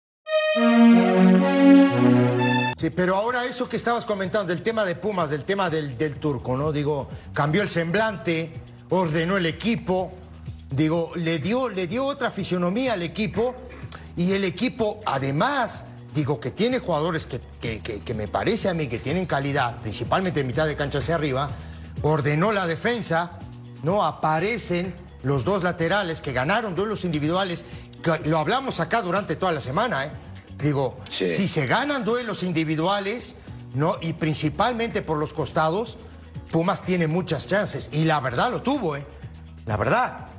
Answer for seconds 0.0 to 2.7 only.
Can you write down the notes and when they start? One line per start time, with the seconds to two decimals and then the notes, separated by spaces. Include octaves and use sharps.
0.25 D#5
0.54 A#3
0.90 F#3
1.37 C#4
1.89 B2
2.36 A5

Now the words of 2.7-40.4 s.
Sí, pero ahora eso que estabas comentando del tema de Pumas, del tema del, del turco, ¿no? Digo, cambió el semblante, ordenó el equipo, digo, le dio, le dio otra fisionomía al equipo y el equipo, además, digo, que tiene jugadores que, que- que- que me parece a mí que tienen calidad, principalmente en mitad de cancha hacia arriba, ordenó la defensa, ¿no? Aparecen los dos laterales que ganaron duelos individuales, que lo hablamos acá durante toda la semana, ¿eh? Digo, Sí. si se ganan duelos individuales, ¿no? Y principalmente por los costados, Pumas tiene muchas chances. Y la verdad lo tuvo, ¿eh? La verdad.